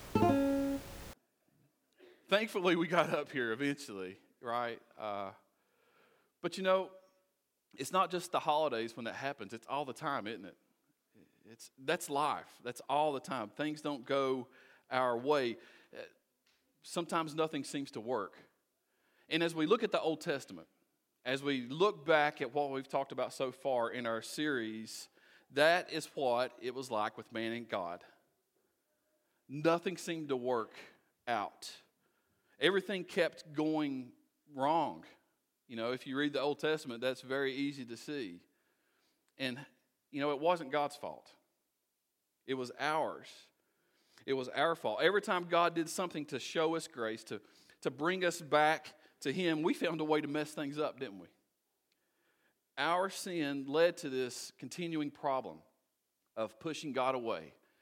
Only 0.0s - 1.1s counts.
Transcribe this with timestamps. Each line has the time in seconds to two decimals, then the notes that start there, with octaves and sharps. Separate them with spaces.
0.15 A4
0.22 F4
0.29 C#4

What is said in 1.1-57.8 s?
Thankfully, we got up here eventually, right? Uh, but you know, it's not just the holidays when that happens; it's all the time, isn't it? It's, that's life. That's all the time. Things don't go our way. Sometimes nothing seems to work. And as we look at the Old Testament, as we look back at what we've talked about so far in our series, that is what it was like with man and God. Nothing seemed to work out. Everything kept going wrong. You know, if you read the Old Testament, that's very easy to see. And you know, it wasn't God's fault, it was ours. It was our fault. Every time God did something to show us grace, to, to bring us back to Him, we found a way to mess things up, didn't we? Our sin led to this continuing problem of pushing God away.